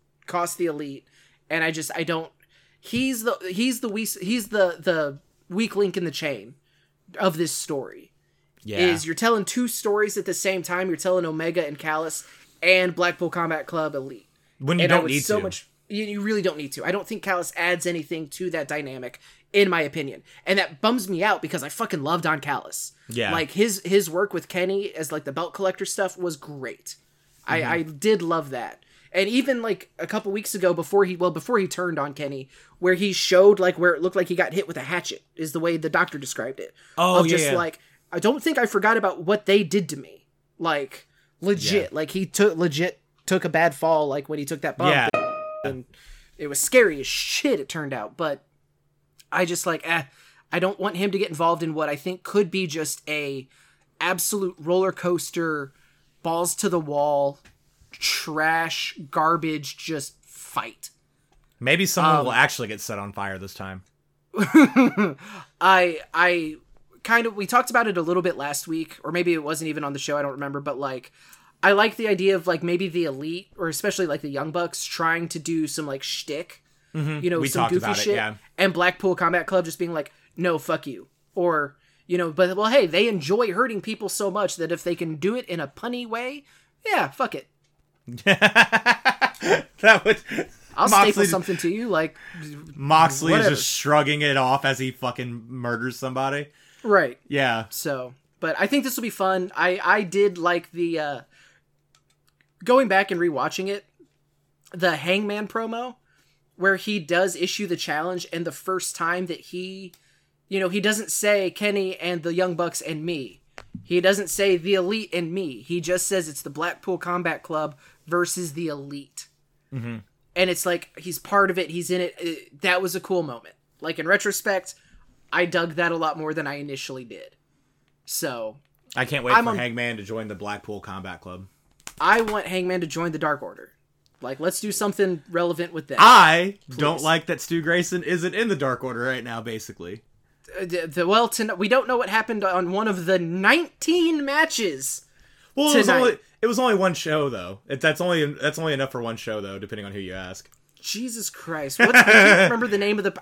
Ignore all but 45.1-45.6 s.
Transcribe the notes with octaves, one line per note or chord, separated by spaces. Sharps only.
D#5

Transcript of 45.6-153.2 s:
and it was scary as shit it turned out, but I just like eh, I don't want him to get involved in what I think could be just a absolute roller coaster, balls to the wall, trash, garbage, just fight. Maybe someone Um, will actually get set on fire this time. I I kind of we talked about it a little bit last week, or maybe it wasn't even on the show. I don't remember, but like. I like the idea of like maybe the elite or especially like the young bucks trying to do some like shtick, you know, Mm-hmm. We some goofy about it, shit, yeah. and Blackpool Combat Club just being like, "No, fuck you," or you know, but well, hey, they enjoy hurting people so much that if they can do it in a punny way, yeah, fuck it, That would I'll Moxley, staple something to you, like Moxley is just shrugging it off as he fucking murders somebody. right. Yeah. So, but I think this will be fun. I I did like the uh going back and rewatching it, the Hangman promo where he does issue the challenge and the first time that he you know, he doesn't say Kenny and the Young Bucks and me. He doesn't say the Elite and me. He just says it's the Blackpool Combat Club versus the Elite. Mm-hmm. And it's like he's part of it. He's in it. It- That was a cool moment. Like in retrospect, I dug that a lot more than I initially did. So I can't wait I'm for on- Hangman to join the Blackpool Combat Club. I want Hangman to join the Dark Order. Like, let's do something relevant with that. I don't like that Stu Grayson isn't in the Dark Order right now, basically. Uh, the, the- well, to, we don't know what happened on one of the 19 matches. Well, it was only it was only one show though. It, that's only that's only enough for one show though, depending on who you ask. Jesus Christ! What, I can't remember the name of the.